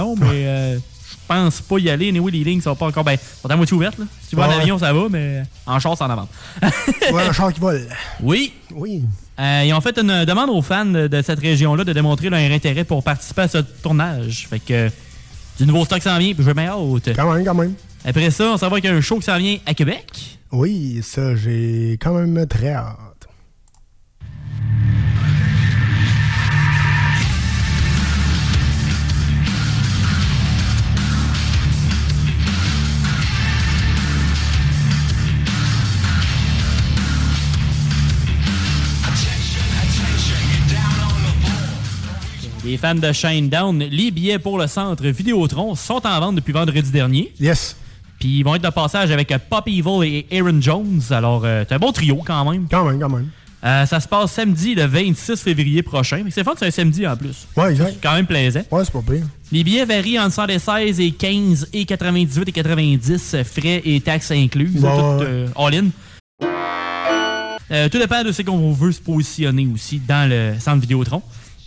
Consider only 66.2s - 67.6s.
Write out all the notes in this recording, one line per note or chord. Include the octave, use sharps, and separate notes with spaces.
F2 D#4 F4 B4
A3 E4 C5 E5 F#6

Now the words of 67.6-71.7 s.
Tout dépend de ce qu'on veut se positionner aussi dans le centre Vidéotron.